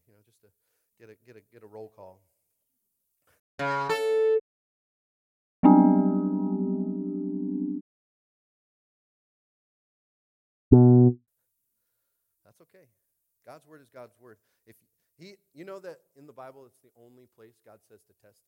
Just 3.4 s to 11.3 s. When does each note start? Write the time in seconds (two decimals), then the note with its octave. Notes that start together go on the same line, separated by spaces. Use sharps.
3.59 C#3
3.89 A4
5.63 F#3 G3 B3 C4 D4 G4
10.72 B2